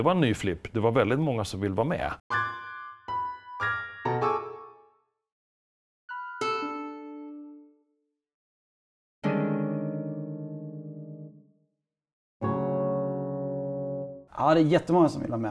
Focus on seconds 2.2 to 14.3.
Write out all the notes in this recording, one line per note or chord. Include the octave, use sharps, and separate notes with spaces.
C6 D6 F#6 G#6 A6
B5
D6 F6 G#6 A#6
B2 A4 A#5
G#4 A4 G#5 C#6 D6 E6
B5 F6 F#6
A4
D4
D3 D#3 G3 G#3 C#4 D4
D2 C#3 F#3 C#5